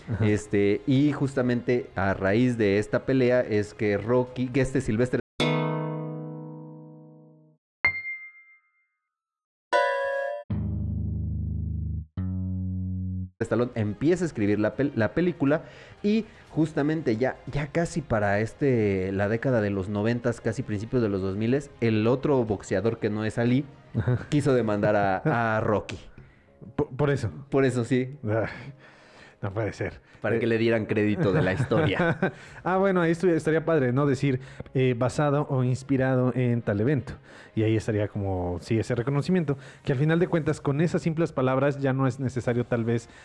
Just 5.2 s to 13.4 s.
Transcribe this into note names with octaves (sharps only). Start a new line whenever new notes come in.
D#3 A3 B3
C7
B4 C#5 D5 F5 A6
D#2 G#2 G3
F#2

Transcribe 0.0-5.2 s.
Ajá. Este, y justamente a raíz de esta pelea es que Rocky, que este Sylvester